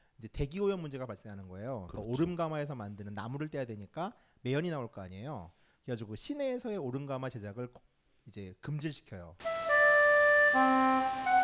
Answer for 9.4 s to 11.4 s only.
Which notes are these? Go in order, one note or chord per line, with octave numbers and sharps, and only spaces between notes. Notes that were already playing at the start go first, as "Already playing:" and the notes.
E5
D5
C4
F#5